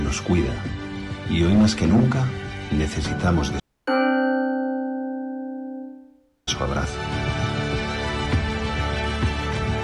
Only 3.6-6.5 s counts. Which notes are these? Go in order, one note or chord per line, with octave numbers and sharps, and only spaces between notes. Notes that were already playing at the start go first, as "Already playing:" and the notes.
C4 D4 C5 F#6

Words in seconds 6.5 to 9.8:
su abrazo.